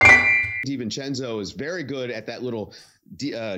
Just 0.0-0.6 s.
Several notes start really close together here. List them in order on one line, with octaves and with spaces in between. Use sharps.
C7 D7 B6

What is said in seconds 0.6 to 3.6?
DiVincenzo is very good at that little uh,